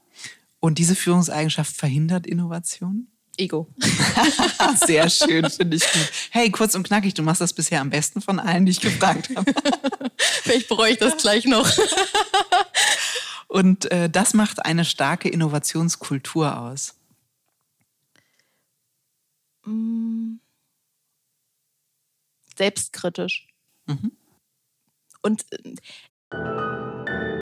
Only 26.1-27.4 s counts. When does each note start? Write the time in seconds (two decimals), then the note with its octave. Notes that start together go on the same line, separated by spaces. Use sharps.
26.32 E1 E2 C3 E3 A3 F#6
26.45 E6
26.58 D#6 F#6
27.07 D#2 D#3 F#3 A3 F#6 A6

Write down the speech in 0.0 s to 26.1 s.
Und diese Führungseigenschaft verhindert Innovation? Ego. Sehr schön, finde ich gut. Hey, kurz und knackig, du machst das bisher am besten von allen, die ich gefragt habe. Vielleicht bereue ich das gleich noch. Und äh, das macht eine starke Innovationskultur aus. Mm. Selbstkritisch. Mhm. Und äh,